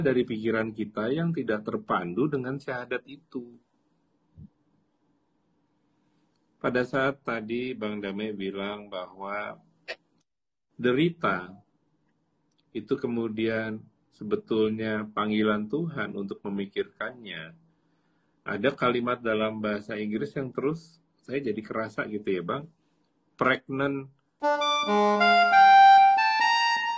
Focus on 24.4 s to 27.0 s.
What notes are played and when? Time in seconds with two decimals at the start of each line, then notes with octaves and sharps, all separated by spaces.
24.43 D4
24.61 D6
24.87 G#3
25.20 F5
25.52 G5
26.18 A5
26.40 A#5